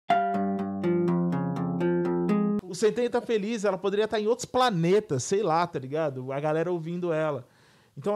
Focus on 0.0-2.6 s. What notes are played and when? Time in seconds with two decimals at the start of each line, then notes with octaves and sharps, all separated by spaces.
0.10 G3 F5
0.34 G2
0.59 G2
0.84 F3
1.08 F2
1.32 C#3
1.56 F2
1.80 F3
2.05 F2
2.29 G#3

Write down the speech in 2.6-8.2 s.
Os 70 feliz, ela poderia estar em outros planetas, sei lá, tá ligado? A galera ouvindo ela. Então,